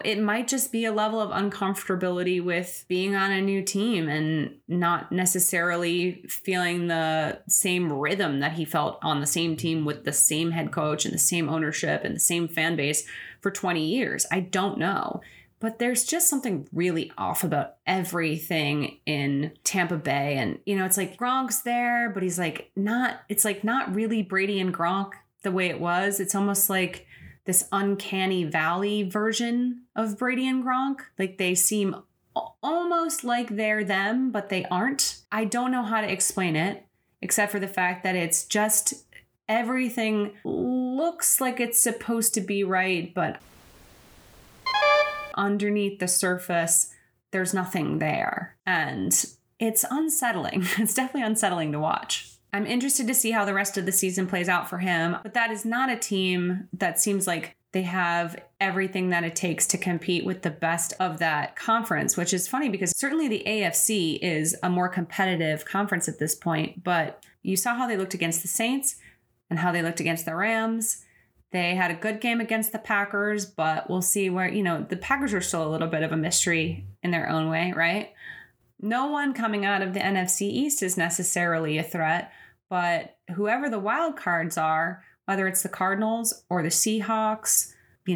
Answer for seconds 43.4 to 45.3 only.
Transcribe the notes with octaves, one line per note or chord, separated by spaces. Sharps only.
C6
G#5
D5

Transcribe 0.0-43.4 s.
it might just be a level of uncomfortability with being on a new team and not necessarily feeling the same rhythm that he felt on the same team with the same head coach and the same ownership and the same fan base for 20 years. I don't know. But there's just something really off about everything in Tampa Bay. And, you know, it's like Gronk's there, but he's like not, it's like not really Brady and Gronk the way it was. It's almost like this uncanny valley version of Brady and Gronk. Like they seem almost like they're them, but they aren't. I don't know how to explain it, except for the fact that it's just everything looks like it's supposed to be right, but